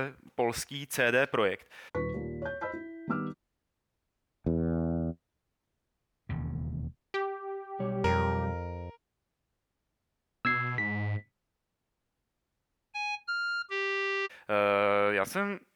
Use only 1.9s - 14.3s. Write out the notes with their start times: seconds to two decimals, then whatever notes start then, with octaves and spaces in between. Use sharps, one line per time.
1.95 D#1 D#4 B4 C#6 B6
2.14 D#2 A#2
2.42 C#5 G6
2.61 C5 D#5 B5 E6 G6 B6
2.73 E4
3.08 D#3 G3 B3 D6 E6 F6
4.46 E2
6.29 E1 D#2 C#3
7.14 G4
7.79 B1 G3 C#5
8.04 F2 A#4
10.45 B2 E6 G#6 C7
10.78 G#2 B6
12.94 G#5
13.27 F6
13.70 G4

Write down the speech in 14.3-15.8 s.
Uh, já jsem